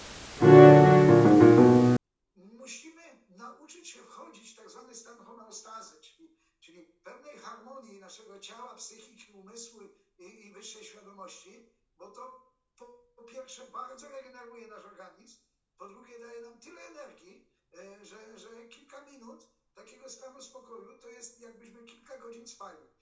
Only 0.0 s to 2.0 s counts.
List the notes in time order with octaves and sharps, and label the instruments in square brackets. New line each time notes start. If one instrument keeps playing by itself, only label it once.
[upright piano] A#2 [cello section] D3 F#3 D4 F#4
[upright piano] A#2
G#2
A#2
B2